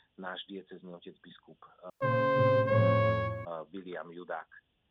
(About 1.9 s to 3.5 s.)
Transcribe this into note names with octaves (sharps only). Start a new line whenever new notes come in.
A#2 C#3 C5
A2 C3
F2 A2 C#5